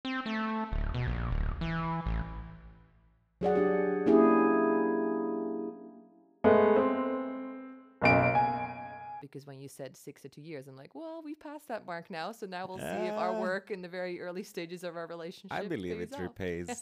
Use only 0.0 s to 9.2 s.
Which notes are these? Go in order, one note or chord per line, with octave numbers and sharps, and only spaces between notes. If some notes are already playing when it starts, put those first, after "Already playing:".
C4
A3
D1
B2
A#1
D1
E3
A1
F#3 G#4 D5 F#5
D4 G4
A#3 C#4 D4 E4 G4 G#4
G#3 A3 B3
C4
F#1 B1 D7
G#5